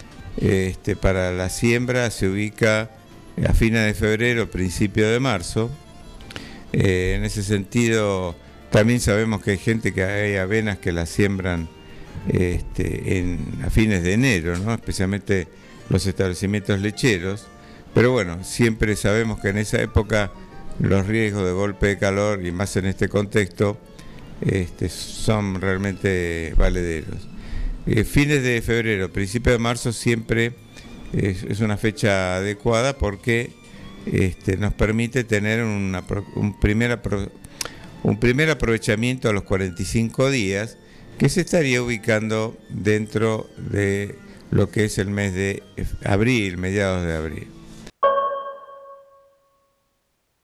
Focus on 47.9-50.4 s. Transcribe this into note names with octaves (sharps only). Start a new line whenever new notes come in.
C#5 C#6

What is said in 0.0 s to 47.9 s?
este, para la siembra se ubica a fines de febrero, principio de marzo. En ese sentido, también sabemos que hay gente que hay avenas que las siembran este, a fines de enero, ¿no? especialmente los establecimientos lecheros. Pero bueno, siempre sabemos que en esa época los riesgos de golpe de calor, y más en este contexto, este, son realmente valederos. Eh, fines de febrero, principio de marzo siempre es, una fecha adecuada porque este, nos permite tener una, un, primer un primer aprovechamiento a los 45 días que se estaría ubicando dentro de lo que es el mes de abril, mediados de abril.